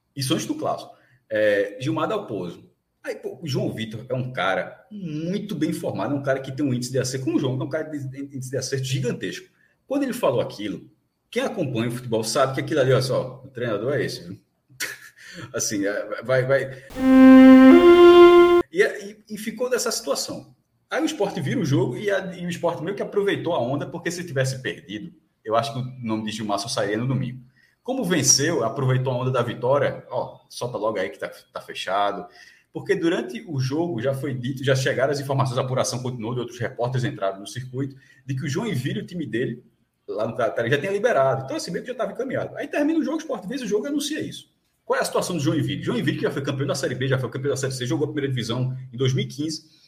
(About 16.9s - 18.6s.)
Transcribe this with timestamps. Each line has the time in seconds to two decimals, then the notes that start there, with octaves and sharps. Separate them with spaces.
17.00 C4
17.71 F4